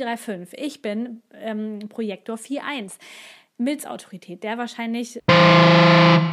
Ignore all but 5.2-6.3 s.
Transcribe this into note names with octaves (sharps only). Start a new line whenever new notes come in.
E3 C5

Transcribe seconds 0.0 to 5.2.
3.5. Ich bin ähm, Projektor 4.1. Milzautorität, der wahrscheinlich